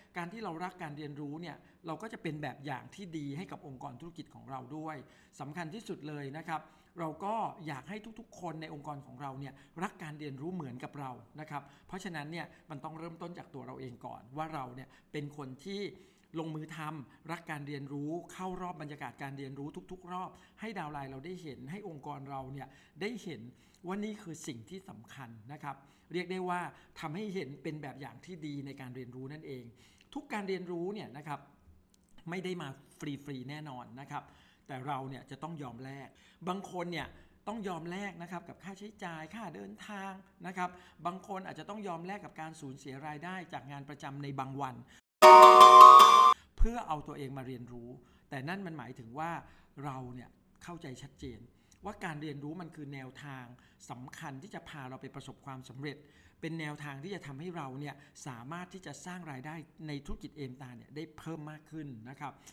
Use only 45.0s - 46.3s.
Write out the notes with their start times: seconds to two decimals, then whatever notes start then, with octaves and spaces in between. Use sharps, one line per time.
45.22 F#4 A#4 D#5 A#5 C6
45.42 C6 D6
45.61 C6 D6
45.81 C#6 D#6
45.99 C6 D6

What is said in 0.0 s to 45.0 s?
การที่เรารักการเรียนรู้เนี่ยเราก็จะเป็นแบบอย่างที่ดีให้กับองค์กรธุรกิจของเราด้วยสำคัญที่สุดเลยนะครับเราก็อยากให้ทุกๆ คนในองค์กรของเราเนี่ยรักการเรียนรู้เหมือนกับเรานะครับ เพราะฉะนั้นเนี่ยมันต้องเริ่มต้นจากตัวเราเองก่อนว่าเราเนี่ยเป็นคนที่ลงมือทำรักการเรียนรู้เข้ารอบบรรยากาศการเรียนรู้ทุก ๆ รอบให้ดาวไลน์เราได้เห็นให้องค์กรเราเนี่ยได้เห็นว่านี่คือสิ่งที่สำคัญนะครับเรียกได้ว่าทำให้เห็นเป็นแบบอย่างที่ดีในการเรียนรู้นั่นเองทุกการเรียนรู้เนี่ยนะครับไม่ได้มาฟรีๆแน่นอนนะครับแต่เราเนี่ยจะต้องยอมแลกบางคนเนี่ยต้องยอมแลกนะครับกับค่าใช้จ่ายค่าเดินทางนะครับบางคนอาจจะต้องยอมแลกกับการสูญเสียรายได้จากงานประจำในบางวัน